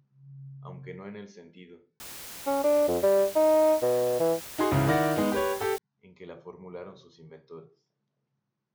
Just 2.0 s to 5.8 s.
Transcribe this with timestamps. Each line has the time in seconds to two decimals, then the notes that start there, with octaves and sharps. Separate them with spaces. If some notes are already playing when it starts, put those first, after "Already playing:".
2.47 C#4
2.64 D4
2.88 F2
3.03 G3
3.36 D#4
3.82 B2
4.20 E3
4.58 D#4 F#4 G#4 C6
4.71 C#2 G#2 C#3 E3
4.87 D#3 E4 D5 F#5 A#6
5.16 G#3 B3 D#4
5.32 G4 B4 C#5
5.61 G4 A4